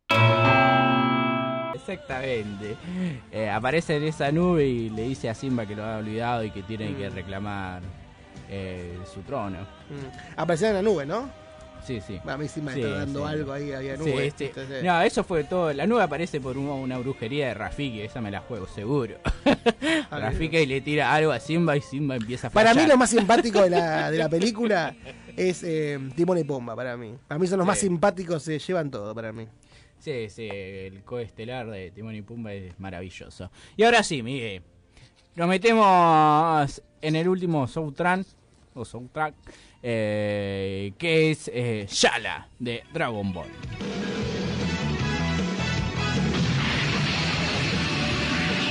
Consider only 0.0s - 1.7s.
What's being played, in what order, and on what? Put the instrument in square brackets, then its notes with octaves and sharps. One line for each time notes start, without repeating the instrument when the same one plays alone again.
[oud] A#2 C#4 [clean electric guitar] E4
[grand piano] C3